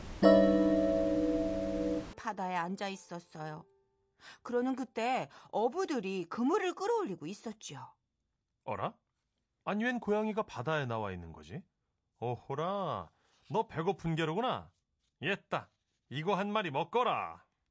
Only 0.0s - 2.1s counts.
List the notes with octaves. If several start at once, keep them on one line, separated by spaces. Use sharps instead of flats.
G3 D4 D#4 B4 C#5 E5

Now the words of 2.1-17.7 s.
바다에 앉아 있었어요. 그러는 그때 어부들이 그물을 끌어올리고 있었죠. 어라? 아니, 웬 고양이가 바다에 나와 있는 거지? 오호라, 너 배고픈 게로구나. 옛다. 이거 한 마리 먹거라.